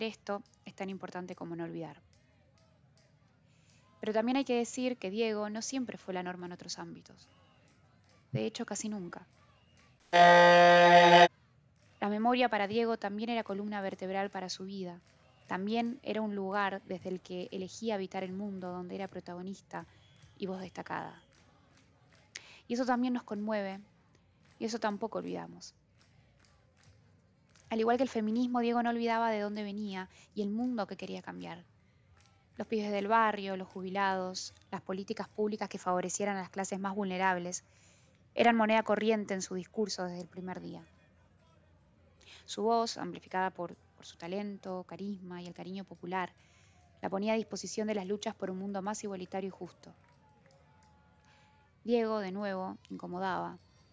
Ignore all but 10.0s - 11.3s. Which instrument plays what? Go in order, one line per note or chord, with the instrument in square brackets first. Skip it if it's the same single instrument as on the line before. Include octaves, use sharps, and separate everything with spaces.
[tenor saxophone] F3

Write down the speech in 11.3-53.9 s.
La memoria para Diego también era columna vertebral para su vida. También era un lugar desde el que elegía habitar el mundo donde era protagonista y voz destacada. Y eso también nos conmueve y eso tampoco olvidamos. Al igual que el feminismo, Diego no olvidaba de dónde venía y el mundo que quería cambiar los pibes del barrio, los jubilados, las políticas públicas que favorecieran a las clases más vulnerables, eran moneda corriente en su discurso desde el primer día. Su voz, amplificada por, su talento, carisma y el cariño popular, la ponía a disposición de las luchas por un mundo más igualitario y justo. Diego, de nuevo, incomodaba,